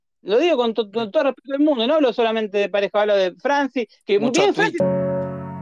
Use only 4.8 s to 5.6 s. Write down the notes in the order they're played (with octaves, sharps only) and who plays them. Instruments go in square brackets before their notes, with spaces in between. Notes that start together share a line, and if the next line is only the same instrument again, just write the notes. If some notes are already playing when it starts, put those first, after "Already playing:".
Already playing: [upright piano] F#2 C#3 F#3 A3 [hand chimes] C#5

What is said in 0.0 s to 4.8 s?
Lo digo con, todo respeto del mundo, no hablo solamente de pareja, hablo de Francis, que muy bien Francis